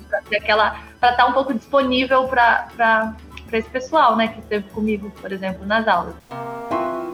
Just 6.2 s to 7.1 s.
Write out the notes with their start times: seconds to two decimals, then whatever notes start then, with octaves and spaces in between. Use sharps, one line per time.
6.31 C3 A#3
6.71 C4 E4 F4 B4 E5 G#5 C6 C#6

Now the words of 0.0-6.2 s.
para para estar tá um pouco disponível para esse pessoal, né, que esteve comigo, por exemplo, nas aulas.